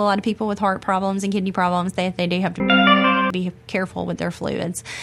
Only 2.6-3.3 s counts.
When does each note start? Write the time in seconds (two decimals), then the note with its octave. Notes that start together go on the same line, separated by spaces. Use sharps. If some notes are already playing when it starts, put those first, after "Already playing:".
Already playing: G3 C4
2.70 F5
2.87 D5
3.04 C5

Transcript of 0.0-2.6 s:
a lot of people with heart problems and kidney problems that they do have to